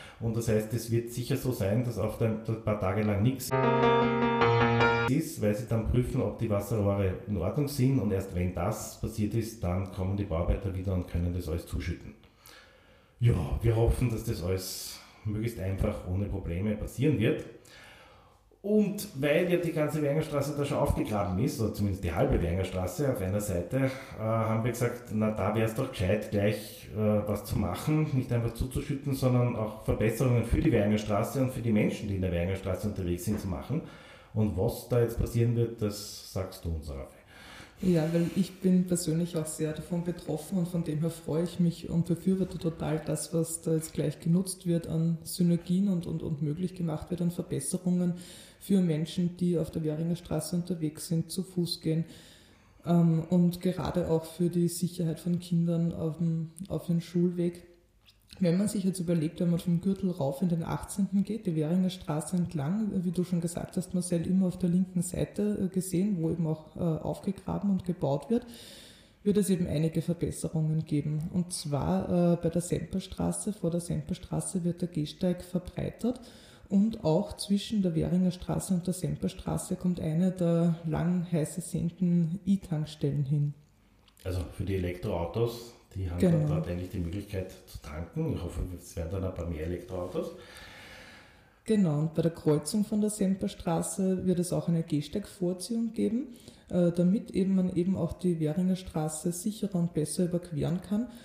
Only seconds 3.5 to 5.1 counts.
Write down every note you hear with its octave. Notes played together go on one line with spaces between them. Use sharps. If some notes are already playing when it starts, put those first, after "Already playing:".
Already playing: C3 G#4
A#3
A#3
A#3
A#3
A#2
A#2
A#2 A#4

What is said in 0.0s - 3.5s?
Und das heißt, es wird sicher so sein, dass auch ein paar Tage lang nichts